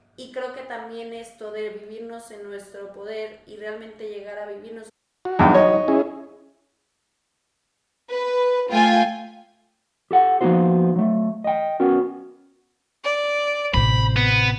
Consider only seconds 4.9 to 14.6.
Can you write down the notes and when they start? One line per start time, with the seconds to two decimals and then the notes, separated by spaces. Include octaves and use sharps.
5.25 F#4
5.39 E2 G2 F#3 D#4 G5
5.54 C#5 D#5
5.88 C#4 E4 G#4
8.10 B4
8.71 A3 F4 G5 G#5
10.11 G4 A4 F#5
10.41 F3 A#3 B3 D#4 F#4 C5
10.96 F#3 A3
11.44 D#5 G5
11.80 B3 C#4 F#4 A#4
13.04 D5
13.74 A1 C3 C5 B5
14.16 B3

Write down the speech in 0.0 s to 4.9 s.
y creo que también esto de vivirnos en nuestro poder y realmente llegar a vivirnos